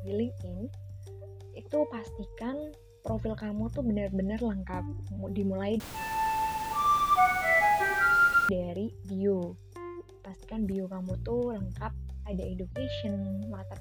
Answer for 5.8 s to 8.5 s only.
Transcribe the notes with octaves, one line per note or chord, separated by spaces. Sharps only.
A5
D6
F#5
E5
G#5
G4
F6